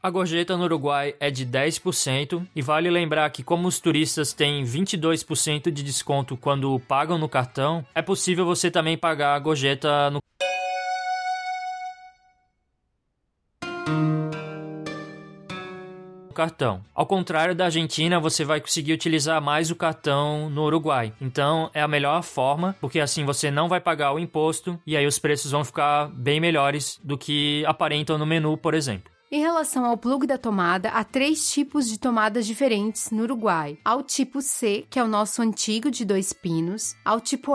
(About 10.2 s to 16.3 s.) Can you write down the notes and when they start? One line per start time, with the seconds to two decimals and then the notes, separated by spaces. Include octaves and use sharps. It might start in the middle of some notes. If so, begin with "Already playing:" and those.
10.41 C#5 F#5 D#7 F#7
13.62 F4
13.86 D#3
14.32 G3
14.86 D5
15.50 F#3